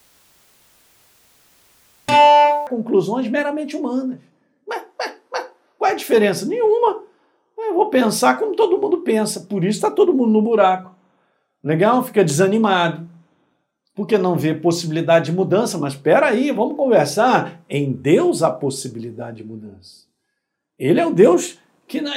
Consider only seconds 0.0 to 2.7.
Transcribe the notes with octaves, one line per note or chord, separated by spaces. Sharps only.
D4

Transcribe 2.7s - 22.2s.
conclusões meramente humanas. Mas, mas, mas qual é a diferença? Nenhuma. Eu vou pensar como todo mundo pensa, por isso está todo mundo no buraco. Legal? Fica desanimado. Porque não vê possibilidade de mudança, mas espera aí, vamos conversar. Em Deus há possibilidade de mudança. Ele é o Deus que na